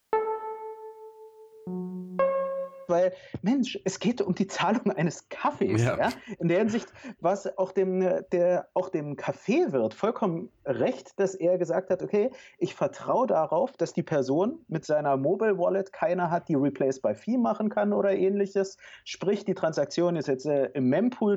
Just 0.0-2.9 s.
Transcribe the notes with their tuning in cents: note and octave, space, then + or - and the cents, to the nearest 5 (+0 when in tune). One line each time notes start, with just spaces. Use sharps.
A4 -5
F#3 -25
C#5 -40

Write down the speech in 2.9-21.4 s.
Weil, Mensch, es geht um die Zahlung eines Kaffees. Ja. ja? In der Hinsicht war es auch dem, der, auch dem Kaffeewirt vollkommen recht, dass er gesagt hat, okay, ich vertraue darauf, dass die Person mit seiner Mobile Wallet keine hat, die Replace by Fee machen kann oder ähnliches. Sprich, die Transaktion ist jetzt äh, im Mempool